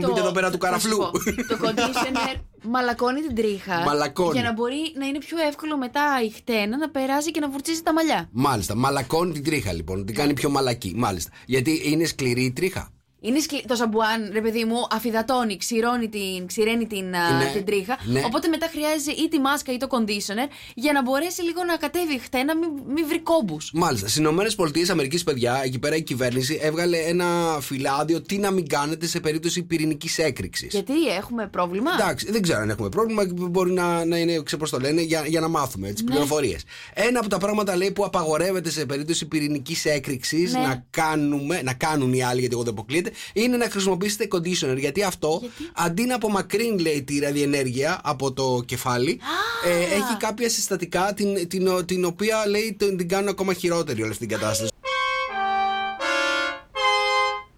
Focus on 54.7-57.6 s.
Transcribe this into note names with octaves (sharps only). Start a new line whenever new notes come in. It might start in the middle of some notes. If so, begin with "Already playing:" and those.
C5 C#6
A3 G4 G5
D4 E4 F4 C#5
G#4 C5 C6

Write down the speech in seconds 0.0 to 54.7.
μου πείτε εδώ πέρα του θα σου καραφλού. πω, Το conditioner μαλακώνει την τρίχα. Μαλακώνει. Για να μπορεί να είναι πιο εύκολο μετά η χτένα να περάσει και να βουρτσίσει τα μαλλιά. Μάλιστα, μαλακώνει την τρίχα λοιπόν, την κάνει πιο μαλακή. Μάλιστα. Γιατί είναι σκληρή η τρίχα. Είναι σκλη... Το σαμπουάν, ρε παιδί μου, αφιδατώνει, ξηρώνει την, ξηραίνει την, α, Ναι, την τρίχα. ναι. Οπότε μετά χρειάζεται ή τη μάσκα ή το conditioner για να μπορέσει λίγο να κατέβει η χτένα, μην μη βρει κόμπους. Μάλιστα. Στις ΗΠΑ, παιδιά, εκεί πέρα η κυβέρνηση έβγαλε ένα φυλάδιο τι να μην κάνετε σε περίπτωση πυρηνικής έκρηξης. Γιατί έχουμε πρόβλημα; Εντάξει, δεν ξέρω αν έχουμε πρόβλημα. Μπορεί να, να είναι, ξέρω πώς το λένε, για, για να μάθουμε τι Ναι. πληροφορίες. Ένα από τα πράγματα λέει που απαγορεύεται σε περίπτωση πυρηνικής έκρηξης Ναι. να, κάνουμε, να κάνουν οι άλλοι, γιατί εγώ δεν αποκλείεται, είναι να χρησιμοποιήσετε conditioner. Γιατί αυτό αντί να απομακρύνει, λέει, τη ραδιενέργεια από το κεφάλι, ε, έχει κάποια συστατικά την, την, την οποία λέει την, την κάνουν ακόμα χειρότερη όλη αυτή την κατάσταση